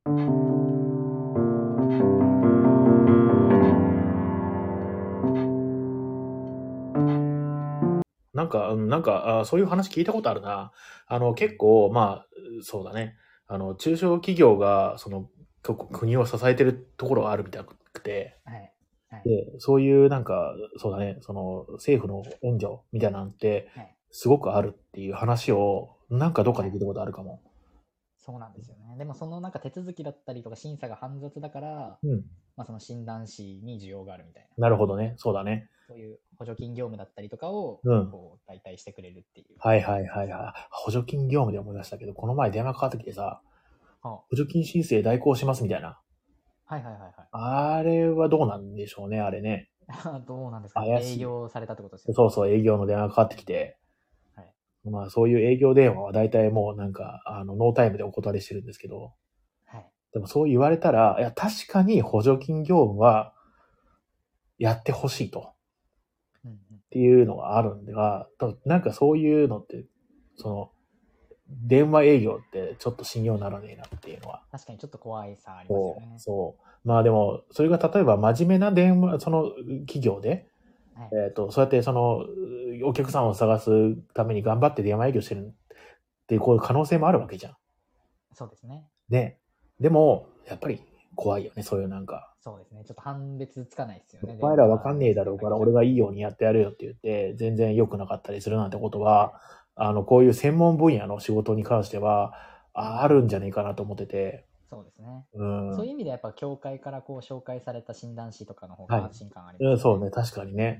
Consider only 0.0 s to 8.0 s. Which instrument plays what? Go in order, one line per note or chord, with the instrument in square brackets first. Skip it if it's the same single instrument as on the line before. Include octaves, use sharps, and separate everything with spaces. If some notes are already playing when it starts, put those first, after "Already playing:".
[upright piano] D3
C3
D3
A#2
C3
G2
C3
A#2
C3
A#2
A#2
G2
G2
F2
G2
C3
D3
F3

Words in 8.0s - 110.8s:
なんか、うんなんかあ、そういう話聞いたことあるな。あの、結構、まあ、そうだね。あの、中小企業が、その、結構国を支えてるところがあるみたいくて、はい。はい。で、そういうなんか、そうだね、その、政府の援助みたいなのって、はい。すごくあるっていう話を、なんかどっかで聞いたことあるかも。そうなんですよね。でもそのなんか手続きだったりとか審査が煩雑だから、うん。まあその診断士に需要があるみたいな。なるほどね。そうだね。そういう補助金業務だったりとかを、うんこう、代替してくれるっていう。はいはいはいはい。補助金業務で思い出したけど、この前電話かかってきてさ、は補助金申請代行しますみたいな。はいはいはいはい。あれはどうなんでしょうね、あれね。どうなんですか、怪しい営業されたってことですよね。そうそう、営業の電話がかかってきて、はいまあそういう営業電話は大体もうなんか、あの、ノータイムでお断りしてるんですけど、はい。でもそう言われたら、いや、確かに補助金業務はやってほしいと。うんうん。っていうのがあるんでは、となんかそういうのって、その、電話営業ってちょっと信用ならねえなっていうのは。確かにちょっと怖いさありますよそうね。そう。まあでも、それが例えば真面目な電話、その企業で、はいえっ、と、そうやってその、お客さんを探すために頑張って電話営業してるっていう、こういう可能性もあるわけじゃん。そうですね。ね。でも、やっぱり怖いよね、そういうなんか。そうですね。ちょっと判別つかないですよね。お前らわかんねえだろうから、俺がいいようにやってやるよって言って、全然良くなかったりするなんてことは、あの、こういう専門分野の仕事に関しては、ああるんじゃねえかなと思ってて、そうですね。うん。そういう意味でやっぱ協会からこう紹介された診断士とかの方はいが安心感あります、うんそうね、確かにね。